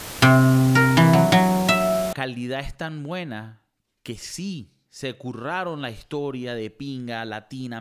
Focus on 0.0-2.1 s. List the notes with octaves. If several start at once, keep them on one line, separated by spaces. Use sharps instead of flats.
C3
A#4
E3
F#3
F#3
E5